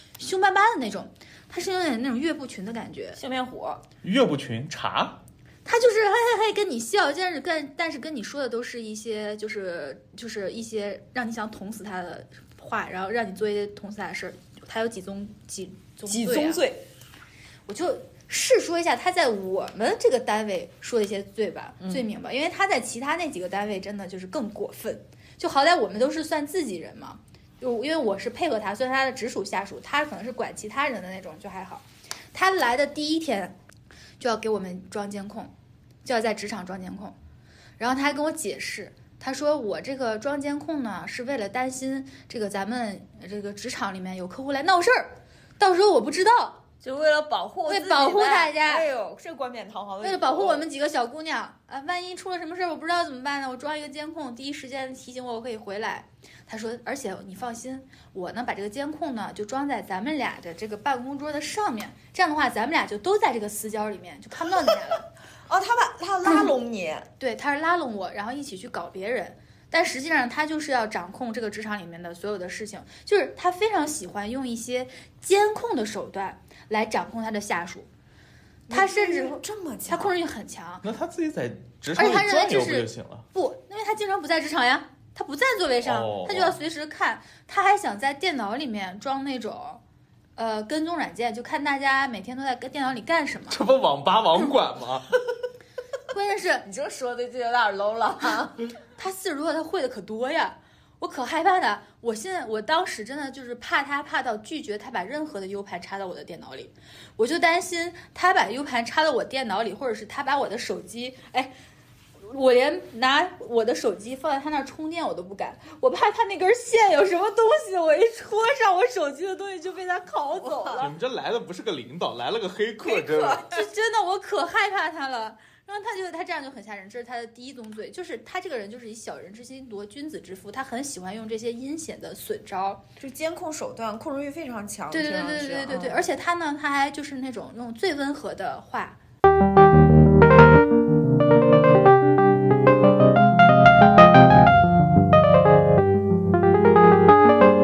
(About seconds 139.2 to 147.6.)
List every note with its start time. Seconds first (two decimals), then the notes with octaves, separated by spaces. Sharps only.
139.24 D#2 G4
139.41 G3
139.56 D#3 G4
139.73 D#2
139.89 D#2
140.06 G3
140.22 D#3 A#4
140.30 C5
140.39 D#2 A#4
140.55 D4
140.71 A#3
140.88 D#3
141.04 C3
141.20 D4 D5
141.31 A#4
141.36 A#3
141.42 C5
141.53 D#3 D5
141.64 C5
141.69 C3
141.75 G4
141.86 C3 G4
142.02 D4
142.18 G3 G4
142.35 C3
142.51 C3 G#4
142.67 D4 C5
142.83 G3 D5
143.00 C3 D#5
143.16 G#3 F5
143.32 F3
143.39 F5
143.49 C3 D#5
143.65 D2 F5
143.81 G#3 G5
143.98 F3 D#5
144.14 C3 G5
144.30 D2 G#5
144.47 G2 F5
144.63 F3
144.80 D3
144.96 G2
145.12 G2 D#5
145.23 D5
145.29 F3
145.34 C5
145.45 D3 G#4
145.61 G2
145.78 G2 G4
145.94 G#3
146.10 F3
146.27 G2
146.34 F4
146.43 G2 G4
146.54 G#4
146.59 G#3
146.65 A#4
146.76 F3 G#4
146.92 G2 G4
147.08 D4 G#4
147.25 A#3 D5
147.41 G3 C5